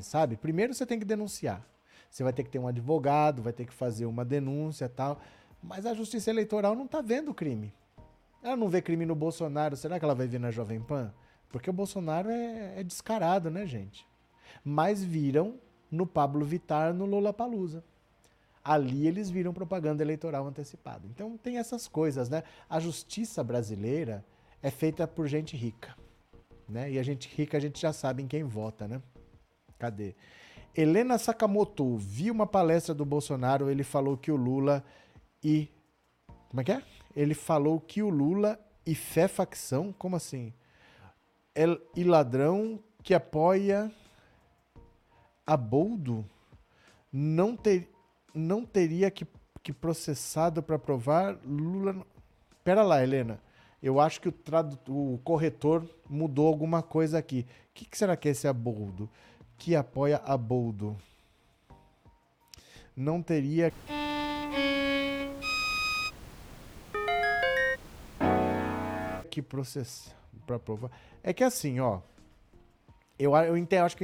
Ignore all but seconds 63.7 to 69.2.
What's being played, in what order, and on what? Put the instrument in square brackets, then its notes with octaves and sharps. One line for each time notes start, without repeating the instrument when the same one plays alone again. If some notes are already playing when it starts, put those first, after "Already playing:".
[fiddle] D4
C#4
D#6
[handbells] G#4
F5
G#6
C5
A#6
[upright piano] F#2 D#3 A3 B3 C#4 F#4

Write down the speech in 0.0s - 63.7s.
sabe? Primeiro você tem que denunciar. Você vai ter que ter um advogado, vai ter que fazer uma denúncia tal. Mas a justiça eleitoral não está vendo o crime. Ela não vê crime no Bolsonaro, será que ela vai ver na Jovem Pan? Porque o Bolsonaro é, é descarado, né, gente? Mas viram no Pablo Vittar no Lula Palusa. Ali eles viram propaganda eleitoral antecipada. Então tem essas coisas, né? A justiça brasileira é feita por gente rica, né? E a gente rica a gente já sabe em quem vota, né? Cadê? Helena Sakamoto viu uma palestra do Bolsonaro, ele falou que o Lula e. Como é que é? Ele falou que o Lula e fé facção? Como assim? El, e ladrão que apoia a Boldo não, ter, não teria que, que processado para provar Lula. Pera lá, Helena. Eu acho que o, o corretor mudou alguma coisa aqui. O que, que será que é esse aboldo? que apoia a Boldo não teria